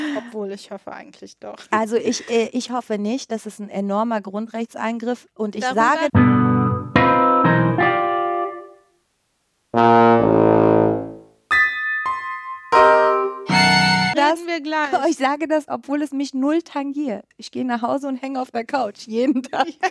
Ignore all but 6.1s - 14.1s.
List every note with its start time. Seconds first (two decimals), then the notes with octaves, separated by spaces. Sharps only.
6.15 G2 B2 D3 B3
6.96 C4 D#4 F4 B4
7.44 B1 E3 D#4 A#4 C5
7.78 F4 G4 D5
9.74 A#2
10.19 A1
11.51 D#6 A6 B6
12.06 C6
12.72 C4 G4 A#4 D#5
13.49 B1 F#2 D#3 A#4 F#5 A5 C7 C#7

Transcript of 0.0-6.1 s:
Obwohl, ich hoffe eigentlich doch. Also ich, äh, ich hoffe nicht, das ist ein enormer Grundrechtseingriff und ich Darüber sage